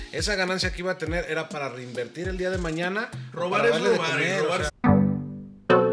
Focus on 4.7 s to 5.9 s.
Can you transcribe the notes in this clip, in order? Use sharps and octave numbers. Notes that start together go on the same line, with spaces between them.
G2 D3 G3 B3
B2 F#3 C4 F#4 A4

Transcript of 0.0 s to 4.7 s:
esa ganancia que iba a tener era para reinvertir el día de mañana. Robar es robar, comer, y o robar sea.